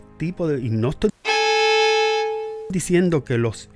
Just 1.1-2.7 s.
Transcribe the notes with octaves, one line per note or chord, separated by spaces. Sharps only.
A4 G#5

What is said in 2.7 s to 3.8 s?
diciendo que los,